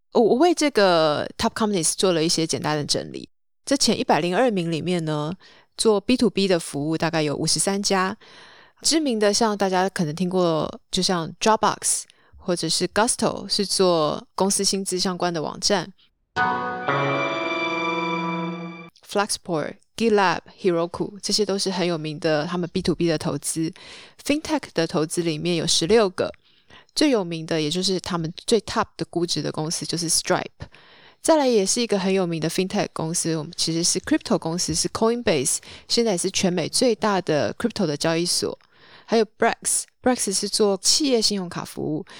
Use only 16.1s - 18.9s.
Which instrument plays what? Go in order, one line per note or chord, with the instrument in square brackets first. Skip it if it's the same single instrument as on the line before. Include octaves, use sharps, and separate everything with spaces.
[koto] F#3 B3
[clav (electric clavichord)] C#3 [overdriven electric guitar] F3 E4 [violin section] B4 D6